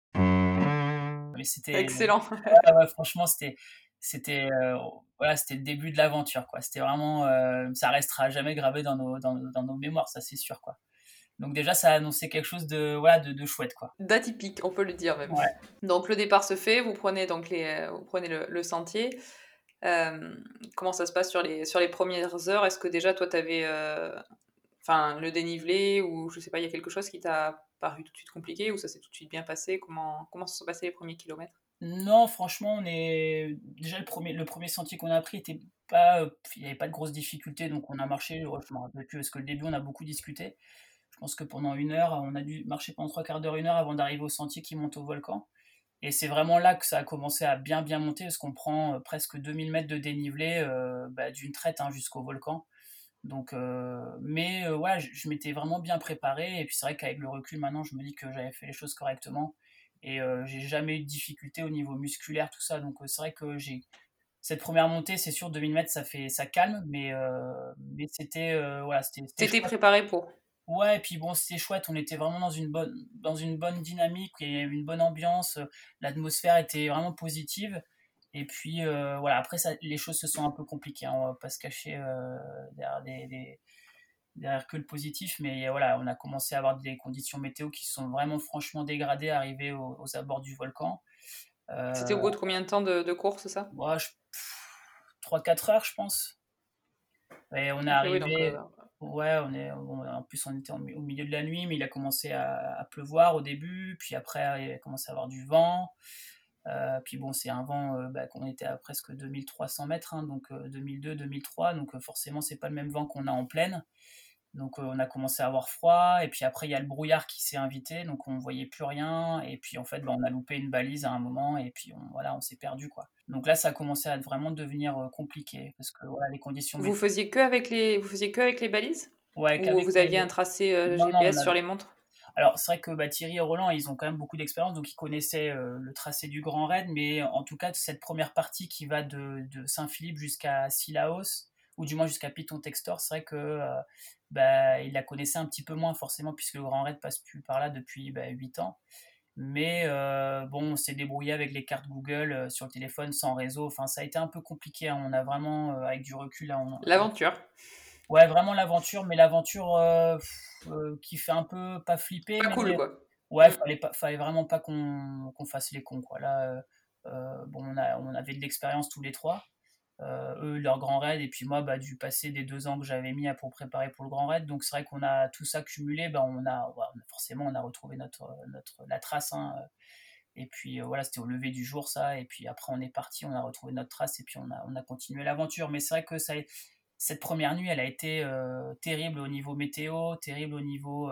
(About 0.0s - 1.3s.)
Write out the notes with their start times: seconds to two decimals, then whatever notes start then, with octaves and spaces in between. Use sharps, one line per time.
0.14 F#2
0.61 D3